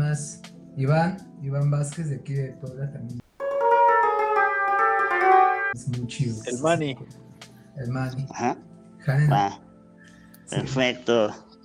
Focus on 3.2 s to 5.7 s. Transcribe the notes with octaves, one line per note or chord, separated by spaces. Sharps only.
C#5
C#5
A#4
A#4
A4
G#4
G#4
G4
G4
A4
G4
F4
F#4
G4